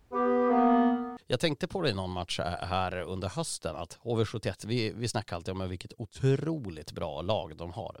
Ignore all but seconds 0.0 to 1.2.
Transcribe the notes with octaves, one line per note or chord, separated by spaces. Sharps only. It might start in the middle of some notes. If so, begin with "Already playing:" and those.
B3 G4
A#3 B3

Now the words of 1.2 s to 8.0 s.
Jag tänkte på det i någon match här under hösten att HV71, vi, vi snackar alltid om vilket otroligt bra lag de har.